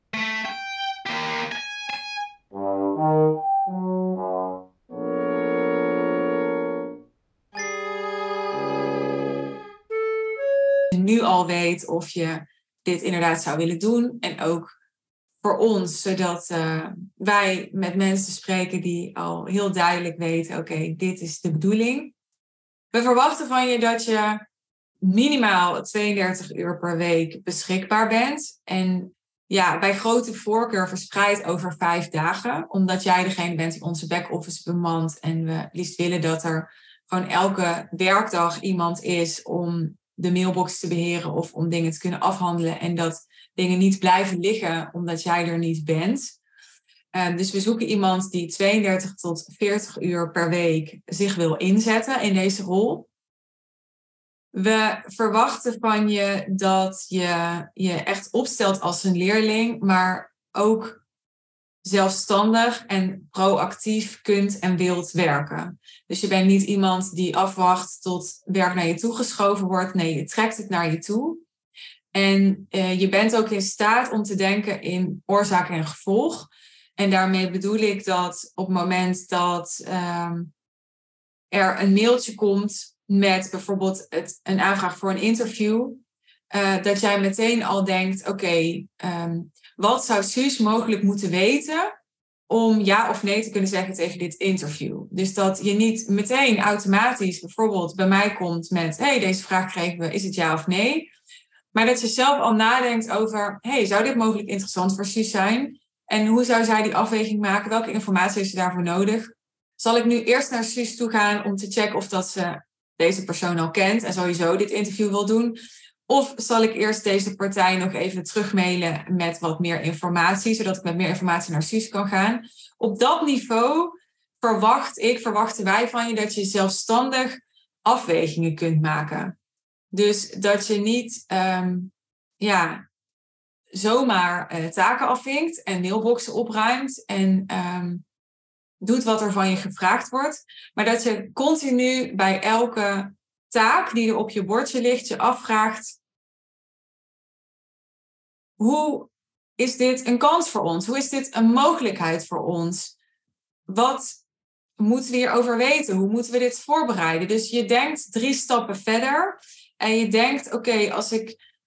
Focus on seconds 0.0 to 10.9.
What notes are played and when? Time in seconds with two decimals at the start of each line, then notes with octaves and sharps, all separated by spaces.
0.14 A3
0.45 G5
1.06 A#3 G4
1.52 G#5
1.90 G#5
2.54 G2
2.96 D#3
3.36 G5
3.68 F#3
4.16 F#2
4.92 A#1 F3 B3 A4 A#4 C#5
7.55 G3 G#4 G#5 A6 C7
8.52 C#2
9.90 A4
10.38 C#5